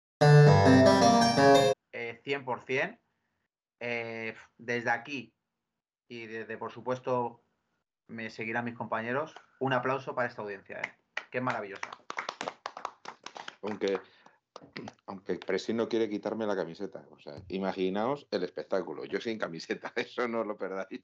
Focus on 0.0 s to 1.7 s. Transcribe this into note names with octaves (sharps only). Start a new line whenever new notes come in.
D3
G2
C3
G3
A#3
G5
C#3
C5